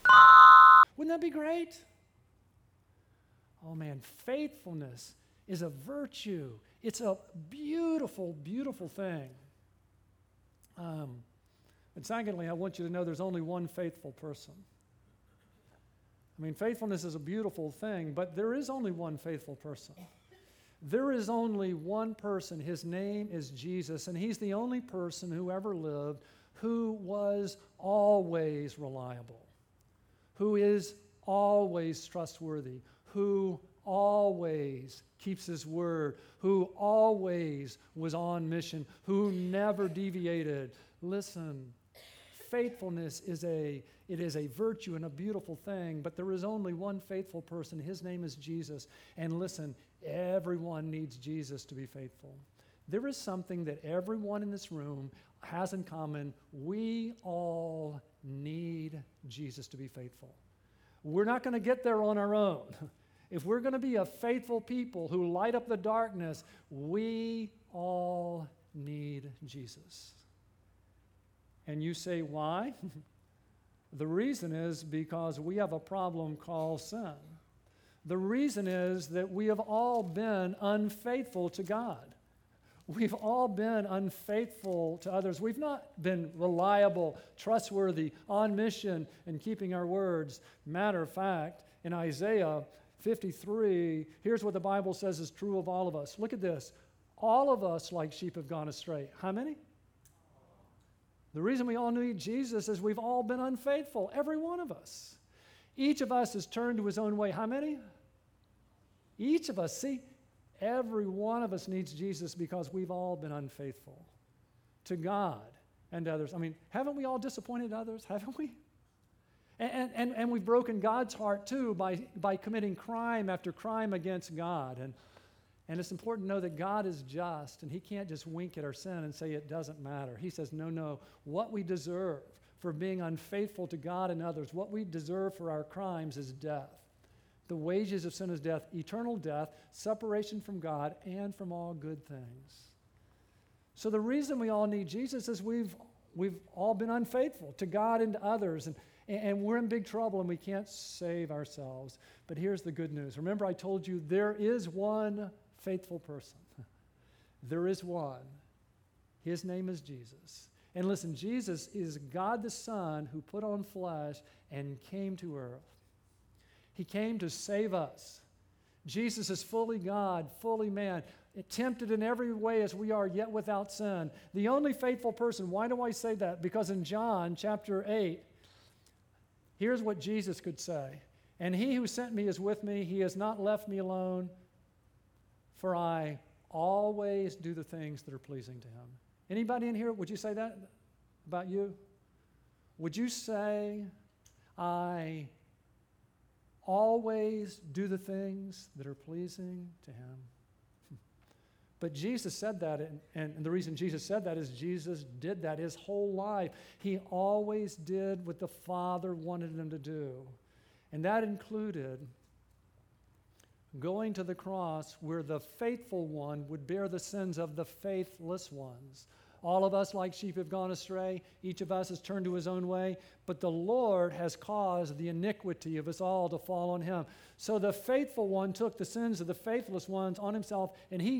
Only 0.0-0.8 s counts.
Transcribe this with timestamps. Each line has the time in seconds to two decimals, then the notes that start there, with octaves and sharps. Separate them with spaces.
0.05 F#6
0.09 C6
0.13 D#6
0.17 E6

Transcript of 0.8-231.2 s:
Wouldn't that be great? Oh man, faithfulness is a virtue. It's a beautiful, beautiful thing. Um, and secondly, I want you to know there's only one faithful person. I mean, faithfulness is a beautiful thing, but there is only one faithful person. There is only one person. His name is Jesus, and he's the only person who ever lived who was always reliable, who is always trustworthy, who always keeps his word, who always was on mission, who never deviated. Listen, faithfulness is a it is a virtue and a beautiful thing, but there is only one faithful person. His name is Jesus. And listen, everyone needs Jesus to be faithful. There is something that everyone in this room has in common. We all need Jesus to be faithful. We're not going to get there on our own. If we're going to be a faithful people who light up the darkness, we all need Jesus. And you say, why? the reason is because we have a problem called sin. The reason is that we have all been unfaithful to God. We've all been unfaithful to others. We've not been reliable, trustworthy, on mission, and keeping our words. Matter of fact, in Isaiah, 53, here's what the Bible says is true of all of us. Look at this. All of us, like sheep, have gone astray. How many? The reason we all need Jesus is we've all been unfaithful, every one of us. Each of us has turned to his own way. How many? Each of us. See, every one of us needs Jesus because we've all been unfaithful to God and others. I mean, haven't we all disappointed others? Haven't we? And, and, and we've broken God's heart too by, by committing crime after crime against God. And, and it's important to know that God is just and He can't just wink at our sin and say it doesn't matter. He says, no, no. What we deserve for being unfaithful to God and others, what we deserve for our crimes is death. The wages of sin is death, eternal death, separation from God, and from all good things. So the reason we all need Jesus is we've, we've all been unfaithful to God and to others. And, and we're in big trouble and we can't save ourselves. But here's the good news. Remember, I told you there is one faithful person. there is one. His name is Jesus. And listen, Jesus is God the Son who put on flesh and came to earth. He came to save us. Jesus is fully God, fully man, tempted in every way as we are, yet without sin. The only faithful person. Why do I say that? Because in John chapter 8, here's what Jesus could say And he who sent me is with me, he has not left me alone, for I always do the things that are pleasing to him. Anybody in here, would you say that about you? Would you say, I always do the things that are pleasing to him? But Jesus said that, and, and, the reason Jesus said that is Jesus did that his whole life. He always did what the Father wanted him to do. And that included going to the cross where the faithful one would bear the sins of the faithless ones. All of us, like sheep, have gone astray. Each of us has turned to his own way. But the Lord has caused the iniquity of us all to fall on him. So the faithful one took the sins of the faithless ones on himself, and he